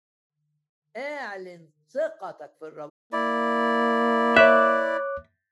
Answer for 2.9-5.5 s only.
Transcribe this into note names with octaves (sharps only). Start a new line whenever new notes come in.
A#3 E4 D5
C#5 E5 D6 F#6